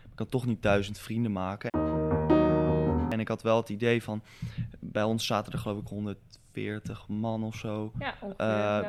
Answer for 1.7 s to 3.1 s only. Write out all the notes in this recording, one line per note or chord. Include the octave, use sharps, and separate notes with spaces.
D#2 D#4
D#3
D#2
F#3 D#4
D#3
D#2
E1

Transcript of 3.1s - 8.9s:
En ik had wel het idee van, bij ons zaten er geloof ik 140 man of zo. ja, ongeveer, Eh, ja.